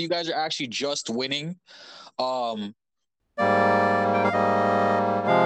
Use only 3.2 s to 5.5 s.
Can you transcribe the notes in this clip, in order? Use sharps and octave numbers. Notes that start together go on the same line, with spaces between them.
G#2 G3 A#3 D5
G5
F5
G#2 G3 A#3 D#5
C3 F3 G#3 F5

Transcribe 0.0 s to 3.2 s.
You guys are actually just winning. Um